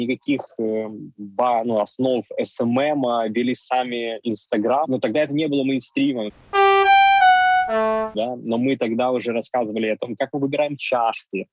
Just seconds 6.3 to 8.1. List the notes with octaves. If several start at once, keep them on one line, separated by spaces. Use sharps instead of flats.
G4
G5
F#5
A3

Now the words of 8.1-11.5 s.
да, но мы тогда уже рассказывали о том, как мы выбираем чашки,